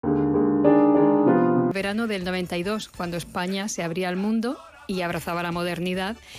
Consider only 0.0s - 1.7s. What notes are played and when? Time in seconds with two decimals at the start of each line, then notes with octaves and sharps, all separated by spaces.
0.03 D#2 D3 G#3
0.34 D#2 D3 G#3
0.64 D#3 G#3 D4 G#4 D5
0.94 D#3 G#3 D4 G#4 D5
1.26 C3 F3 B3 F4 B4
1.56 C3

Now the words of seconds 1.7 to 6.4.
verano del 92, cuando España se abría al mundo y abrazaba la modernidad.